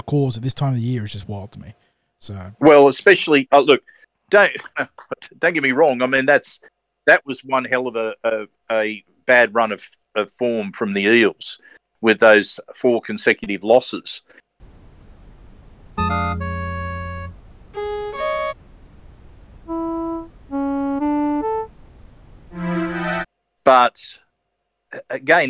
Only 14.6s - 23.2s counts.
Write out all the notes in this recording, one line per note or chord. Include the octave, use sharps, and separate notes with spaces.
F2 G#3 A5 D#6
D4 F5 D#6
C#5
G#4
C#5 D#5
E4
C#4
D4
A4
F3 E4
D#5 E5 F#5 G5 A5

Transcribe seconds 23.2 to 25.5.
But again,